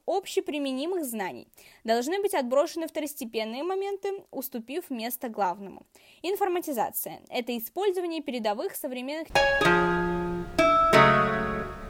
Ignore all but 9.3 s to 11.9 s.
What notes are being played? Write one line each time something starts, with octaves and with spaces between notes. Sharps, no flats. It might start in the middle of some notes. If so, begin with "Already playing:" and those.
C#5 G#5
F3 G#4
E4
C#3 F#3 G#3 A3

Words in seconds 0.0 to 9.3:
общеприменимых знаний. Должны быть отброшены второстепенные второстепенные моменты, уступив место главному. Информатизация– это использование передовых современных